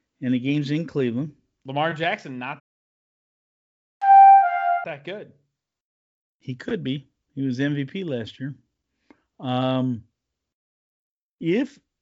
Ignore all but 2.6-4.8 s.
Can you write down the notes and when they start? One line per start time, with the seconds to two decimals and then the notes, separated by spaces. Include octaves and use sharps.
4.03 G5
4.43 F5